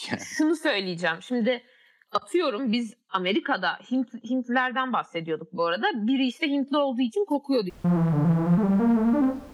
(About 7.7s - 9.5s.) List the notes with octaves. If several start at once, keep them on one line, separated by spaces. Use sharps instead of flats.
F3
E3
D3
F3
E3
F3
A3
G3
A#3
A3
A#3
D4
C4